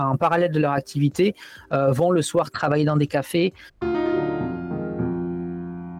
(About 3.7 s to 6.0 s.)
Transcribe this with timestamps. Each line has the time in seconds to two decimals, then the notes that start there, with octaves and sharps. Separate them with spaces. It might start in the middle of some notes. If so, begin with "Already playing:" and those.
3.81 D2 F4
3.94 D#4
4.06 F#3 F4
4.16 D3
4.40 F2
4.70 D#3 G#3
4.99 F2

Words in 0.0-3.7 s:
parallèle de leur activité, euh, vont le soir travailler dans des cafés,